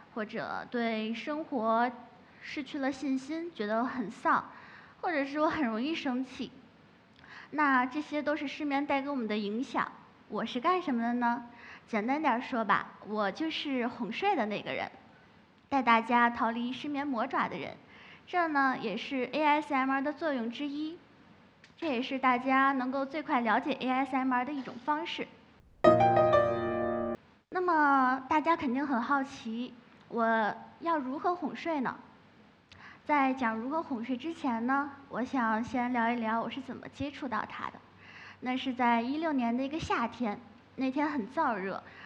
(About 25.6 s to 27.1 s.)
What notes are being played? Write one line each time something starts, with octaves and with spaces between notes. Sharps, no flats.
A#2 F3 D#5
G5
D#5
D5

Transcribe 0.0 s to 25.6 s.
或者对生活失去了信心，觉得很丧，或者是我很容易生气。那这些都是失眠带给我们的影响。我是干什么的呢？简单点说吧，我就是哄睡的那个人，带大家逃离失眠魔爪的人。这呢，也是 ASMR 的作用之一。这也是大家能够最快了解 ASMR 的一种方式。